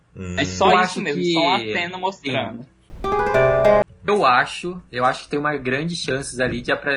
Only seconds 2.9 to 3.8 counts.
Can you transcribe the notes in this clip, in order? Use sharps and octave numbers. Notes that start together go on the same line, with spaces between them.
G4
G#4
B4
C5
C3 D5
G#3 C5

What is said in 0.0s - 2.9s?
Hum. É só Eu isso acho mesmo, que- só uma cena mostrando.